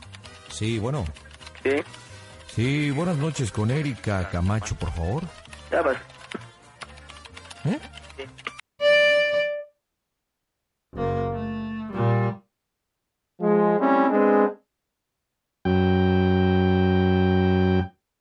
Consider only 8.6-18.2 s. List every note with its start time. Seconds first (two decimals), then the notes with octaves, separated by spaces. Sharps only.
8.82 D5
10.93 F#1 A#3
11.33 A3
11.92 A#2 G3
13.40 F3 G#3
13.79 G3 A3 C4 C#4 E4
14.10 G#3 B3 C4 D4 G#4
15.65 F#2 G5